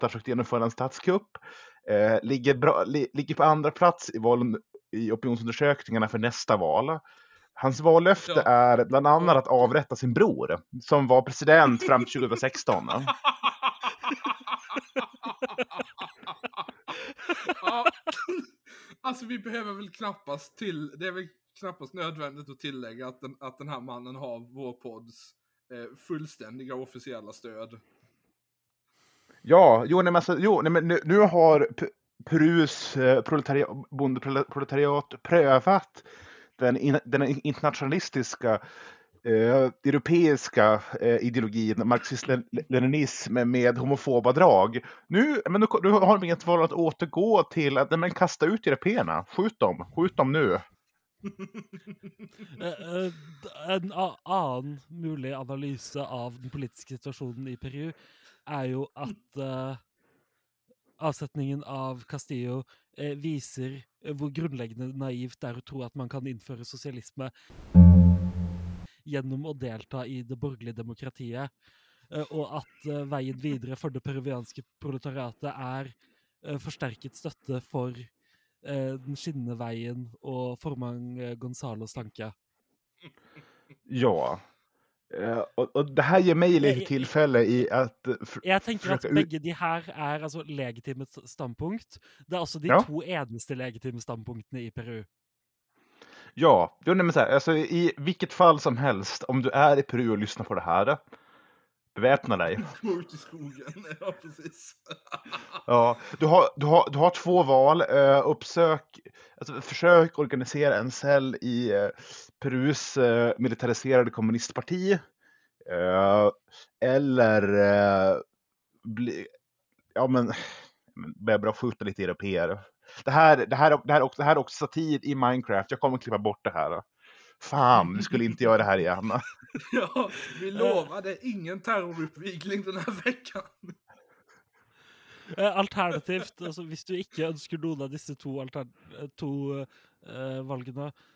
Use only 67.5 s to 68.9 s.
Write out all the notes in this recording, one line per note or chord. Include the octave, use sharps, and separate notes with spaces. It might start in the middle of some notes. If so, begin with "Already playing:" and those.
F2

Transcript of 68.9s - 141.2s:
gjennom å delta i det borgerlige demokratiet, och og at eh, veien videre for det peruvianske proletariatet er eh, forsterket støtte for eh, den skinnende veien og eh, Gonzalo Stanke. Ja. Eh, och, och det här ger mig lite Jag- tillfälle i att eh, f- Jeg tenker at Forsøke ut- begge de her er altså legitime s- standpunkt. Det er også de Ja. to eneste legitime standpunktene i Peru. Ja, jo, nej, men så här, alltså, i vilket fall som helst, om du är i Peru och lyssnar på det här, beväpna dig. Gå ut i skogen, ja precis. Ja, du, har, du, har, du har två val. Eh, uppsök, alltså, försök organisera en cell i eh, Perus eh, militariserade kommunistparti. Eller bli, ja men, börja bra skjuta lite europeer. Det här, det, här, det, här, också, det här är också satir i Minecraft. Jag kommer klippa bort det här. Fan, vi skulle inte göra det här igen. Ja, vi lovade ingen terroruppvigling den här veckan. Eh, Alternativt, altså hvis du ikke ønsker noen av disse to, eh, to eh, valgene,